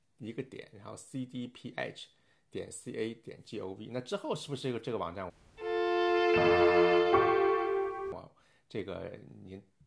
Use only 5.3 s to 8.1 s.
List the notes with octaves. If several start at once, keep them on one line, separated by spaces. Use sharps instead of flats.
F4 A4
F2 E7
G4 C#6